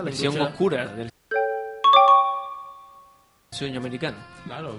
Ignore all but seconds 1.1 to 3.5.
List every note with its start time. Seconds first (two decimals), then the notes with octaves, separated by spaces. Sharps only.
1.31 A4 C#5 G5 G6
1.84 C#6
1.93 C#5 G5 D6
2.08 C#6